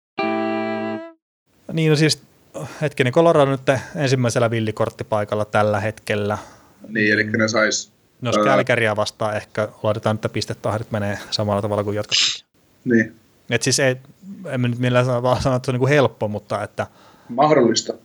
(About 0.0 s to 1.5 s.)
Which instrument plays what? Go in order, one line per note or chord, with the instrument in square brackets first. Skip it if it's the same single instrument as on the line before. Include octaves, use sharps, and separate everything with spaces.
[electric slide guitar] A2 G4 [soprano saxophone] E4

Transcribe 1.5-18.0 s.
Niin no siis hetkinen, Colorado nyt ensimmäisellä villikorttipaikalla tällä hetkellä. Niin, eli ne sais, No jos Ää. Kälkäriä vastaan ehkä laitetaan, että pistetahdit menee samalla tavalla kuin jatkossakin. niin, Et siis ei, en mä nyt millään sano, vaan sano, että se on niin helppo, mutta että mahdollista.